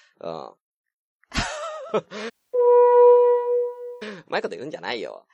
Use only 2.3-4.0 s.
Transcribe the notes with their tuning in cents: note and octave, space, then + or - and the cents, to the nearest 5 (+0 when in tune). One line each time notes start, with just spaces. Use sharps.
B4 -25